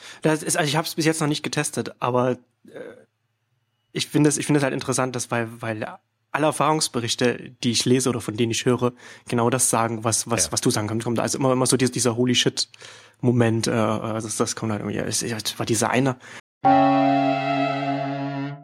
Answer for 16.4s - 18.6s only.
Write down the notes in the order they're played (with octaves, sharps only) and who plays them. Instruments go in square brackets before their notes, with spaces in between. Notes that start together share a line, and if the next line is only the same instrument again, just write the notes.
[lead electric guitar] C#3 [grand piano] C#4 [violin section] E5 F5 [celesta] G5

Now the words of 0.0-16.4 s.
das ist, also ich habe es bis jetzt noch nicht getestet, aber äh ich finde es, ich finde es halt interessant, dass weil, weil alle Erfahrungsberichte, die ich lese oder von denen ich höre, genau das sagen, was, was, ja. was du sagen kannst. Kommt also immer, immer so dieser, dieser Holy Shit Moment, äh, das, das kommt halt irgendwie, es war dieser eine,